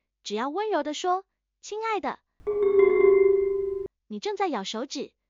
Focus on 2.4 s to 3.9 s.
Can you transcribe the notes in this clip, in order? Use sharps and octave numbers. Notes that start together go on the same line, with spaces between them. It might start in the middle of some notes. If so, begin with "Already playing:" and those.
G#4
G4
F#4
G4
F#4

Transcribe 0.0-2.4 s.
只要温柔的说：“亲爱的，